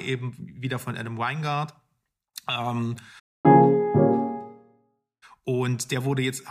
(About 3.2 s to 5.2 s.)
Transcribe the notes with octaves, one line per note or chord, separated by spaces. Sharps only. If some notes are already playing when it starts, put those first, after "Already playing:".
C#3 F3 A#3 C#4 G#4
A#2 G3 A#3 C#4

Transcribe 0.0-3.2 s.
eben wieder von Adam Weingart ähm,